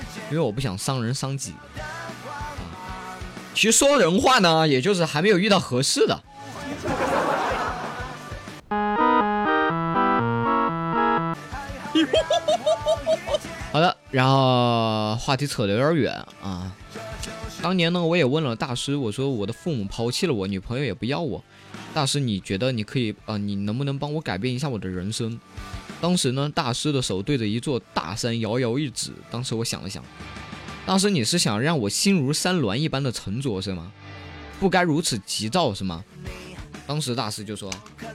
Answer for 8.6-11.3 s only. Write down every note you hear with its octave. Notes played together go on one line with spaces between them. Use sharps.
G#3
B3 D#4 A#4
G#3
D#4 G4 A#4
E3
G3 B3 E4
A#2
A#3 C#4 E4
E3
A#3 E4 G#4
E3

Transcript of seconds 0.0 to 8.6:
因为我不想伤人伤己。其实说人话呢，也就是还没有遇到合适的。